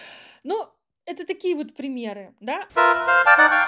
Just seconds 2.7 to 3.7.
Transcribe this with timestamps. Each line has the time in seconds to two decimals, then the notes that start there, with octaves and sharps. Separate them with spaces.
2.77 F4 A#4 B4 E5
2.93 B4
3.07 C5 F5
3.26 D5 F5 G5 A5
3.38 D#4 D5 F#5
3.51 F5 G5 C#6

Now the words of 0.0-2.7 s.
Но это такие вот примеры, да.